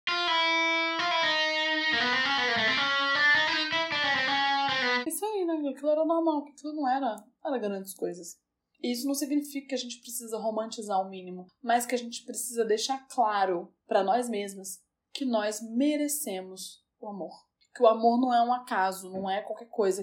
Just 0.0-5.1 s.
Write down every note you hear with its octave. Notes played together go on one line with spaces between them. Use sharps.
F4
E4
F4
E4
D#4
A#3
B3
C4
C#4
B3
A#3
A3
C4
C#4
D4
D#4
E4
D#4
E4
D4
C#4
C4
C#4
C4
B3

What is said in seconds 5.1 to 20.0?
isso aí, né? Aquilo era normal, que aquilo não era, era grandes coisas. Isso não significa que a gente precisa romantizar o mínimo, mas que a gente precisa deixar claro para nós mesmas que nós merecemos o amor. Que o amor não é um acaso, não é qualquer coisa